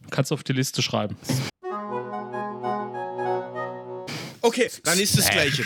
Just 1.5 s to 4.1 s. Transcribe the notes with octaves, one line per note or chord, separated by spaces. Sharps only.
F#4
G#3 G#4
B2 B4
G#3
F#5
B2
G#3 G#5
B2
G#3 F#5
B2
F#3 G#5
B2
G#5
F#3 F#5
B2
F#3 D#5
B2
F#3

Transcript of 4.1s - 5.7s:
Okay, dann ist das gleiche.